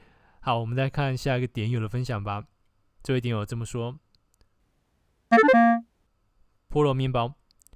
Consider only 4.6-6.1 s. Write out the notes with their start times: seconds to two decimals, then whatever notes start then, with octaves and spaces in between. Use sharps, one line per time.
5.32 A#3
5.38 A4
5.43 D4
5.48 C5
5.53 A#3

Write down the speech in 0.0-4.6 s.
好，我们再看下一个点友的分享吧。这位点友这么说：